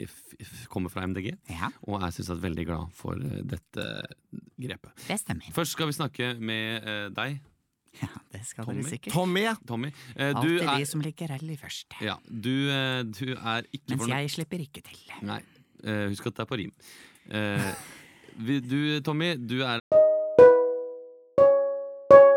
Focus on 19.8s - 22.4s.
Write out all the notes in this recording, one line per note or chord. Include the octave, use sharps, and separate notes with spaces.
D#5
B4
C#5
C#5